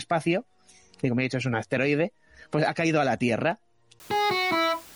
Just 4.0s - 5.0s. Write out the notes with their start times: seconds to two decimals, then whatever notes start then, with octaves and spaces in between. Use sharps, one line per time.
4.11 G#4
4.31 F#4
4.52 E4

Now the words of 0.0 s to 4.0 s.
espacio, que como he dicho es un asteroide, pues ha caído a la Tierra.